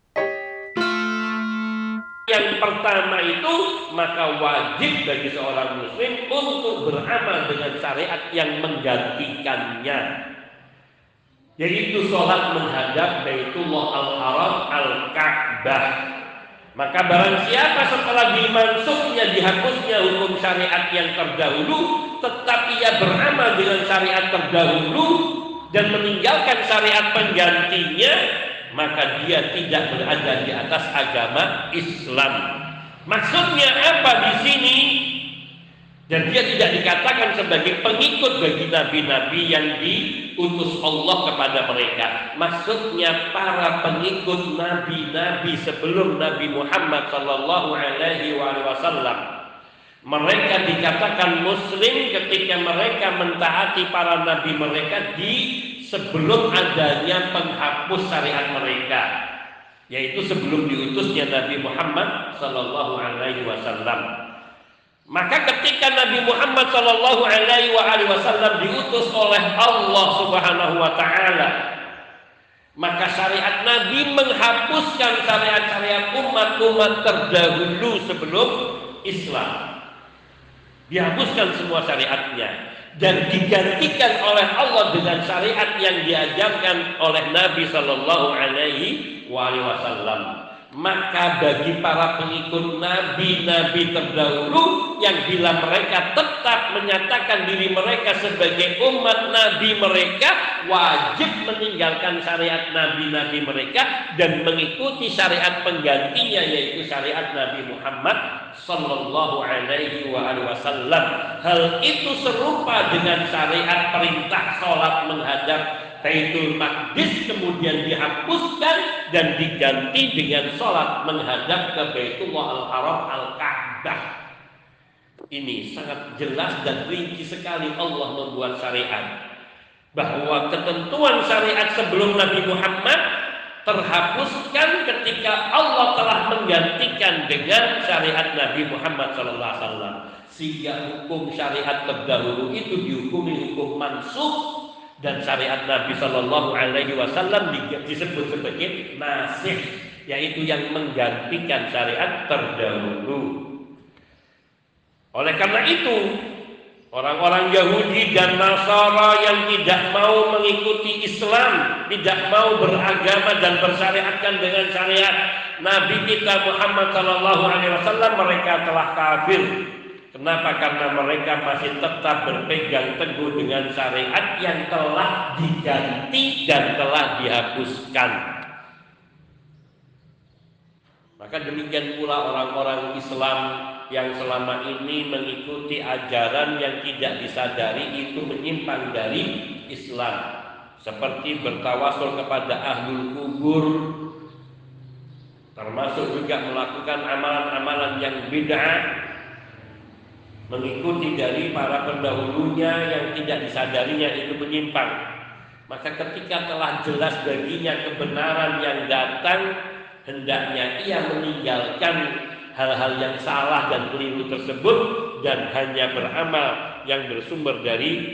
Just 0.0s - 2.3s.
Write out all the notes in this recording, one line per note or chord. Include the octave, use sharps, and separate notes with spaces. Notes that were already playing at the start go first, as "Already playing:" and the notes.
G4 C#5 D#5 B6
A3 F4 E5 C6 F6